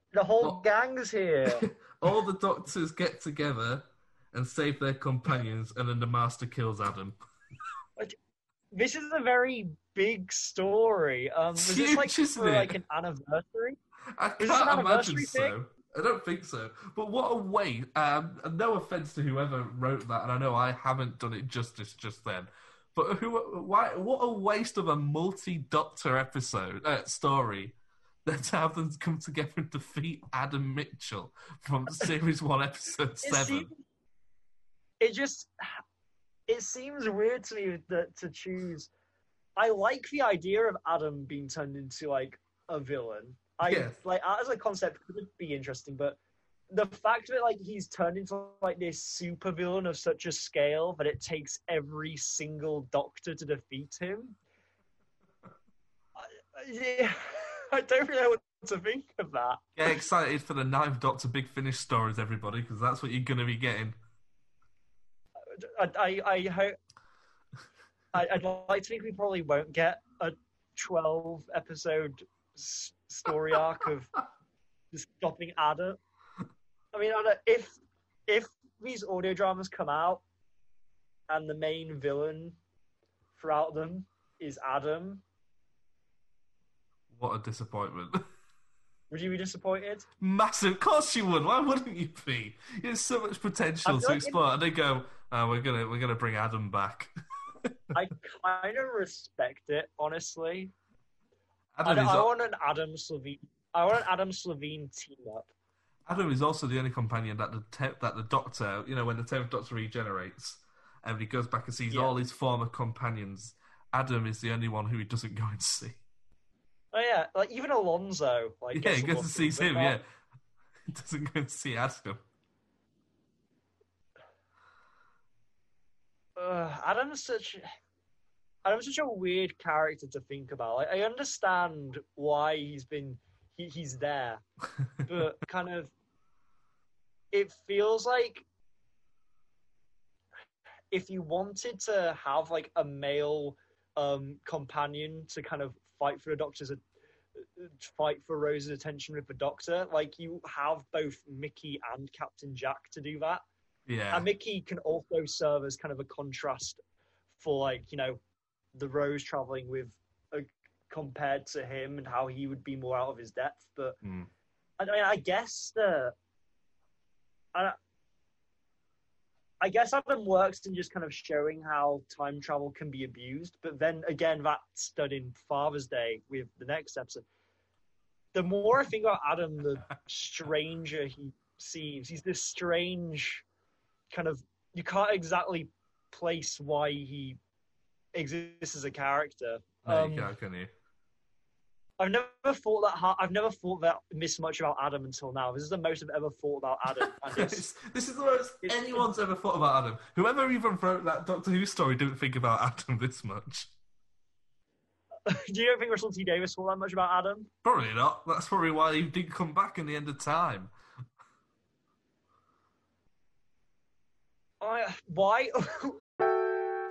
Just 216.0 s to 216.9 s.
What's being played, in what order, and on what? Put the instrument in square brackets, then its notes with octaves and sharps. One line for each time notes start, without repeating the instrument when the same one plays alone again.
[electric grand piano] F#4 A4 E5 G5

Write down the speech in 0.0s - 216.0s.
The whole Well- gang's here. All the Doctors get together and save their companions, and then the Master kills Adam. this is a very big story. Um, was this like for it? like an anniversary? I this can't an imagine anniversary so. I don't think so. But what a way! Um, and no offense to whoever wrote that, and I know I haven't done it justice just then. But who? Why? What a waste of a multi-doctor episode uh, story. That to have them come together and defeat Adam Mitchell from series one, episode It seven. seems- It just it seems weird to me that to choose. I like the idea of Adam being turned into like a villain. I Yes. like as a concept could be interesting, but the fact that like he's turned into like this super villain of such a scale that it takes every single Doctor to defeat him. I, I- yeah, I don't really know what to think of that. Get excited for the ninth Doctor Big Finish stories, everybody, because that's what you're going to be getting. I, I, I hope. I, I'd like to think we probably won't get a twelve episode s- story arc of stopping Adam. I mean, if if these audio dramas come out and the main villain throughout them is Adam, What a disappointment. would you be disappointed? Massive. Of course you would. Why wouldn't you be? There's so much potential to explore, and they go, oh, "We're gonna, we're gonna bring Adam back." I kind of respect it, honestly. Adam I want an Adam Slovene. I want an Adam Slovene team up. Adam is also the only companion that the te- that the Doctor, you know, when the tenth Doctor regenerates, and he goes back and sees Yeah. all his former companions. Adam is the only one who he doesn't go and see. Oh yeah, like even Alonso. Like Yeah, gets he a goes look and sees but him. not- Yeah, he doesn't go and see Adam. uh, Adam's such Adam's such a weird character to think about. Like, I understand why he's been he, he's there, but kind of it feels like if you wanted to have like a male um, companion to kind of fight for the doctor's fight for Rose's attention with the doctor, like you have both Mickey and Captain Jack to do that. Yeah, And Mickey can also serve as kind of a contrast for like, you know, the Rose traveling with uh, compared to him and how he would be more out of his depth. But Hmm. I mean, I guess the I, I guess Adam works in just kind of showing how time travel can be abused. But then again, that's done in Father's Day with the next episode. The more I think about Adam, the stranger he seems. He's this strange kind of. You can't exactly place why he exists as a character. no, Um, you can't, can you? I've never thought that. Hard, I've never thought that this much about Adam until now. This is the most I've ever thought about Adam. This, this is the most anyone's ever thought about Adam. Whoever even wrote that Doctor Who story didn't think about Adam this much. do you think Russell T Davies thought that much about Adam? Probably not. That's probably why he didn't come back in the end of time. I, why,